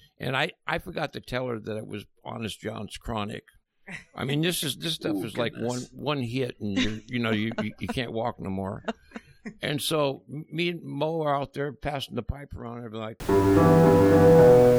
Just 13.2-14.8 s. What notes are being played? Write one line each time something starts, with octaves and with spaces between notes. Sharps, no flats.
G2
E3 B3
G2
E3 B3
B2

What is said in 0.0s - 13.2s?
and I I forgot to tell her that it was Honest John's Chronic. I mean, this is this stuff Ooh, is like one one hit, and you you know you, you you can't walk no more. And so me and Mo are out there passing the pipe around and everything like